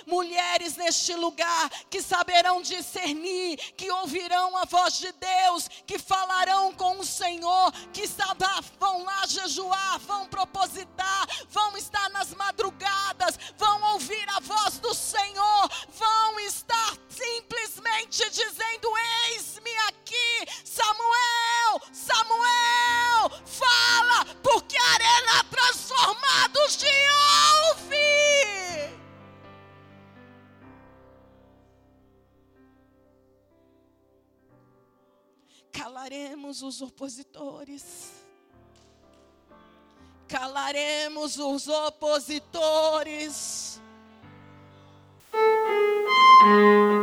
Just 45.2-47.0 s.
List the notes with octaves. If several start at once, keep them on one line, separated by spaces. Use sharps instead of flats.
A4
G#4
C6
G#3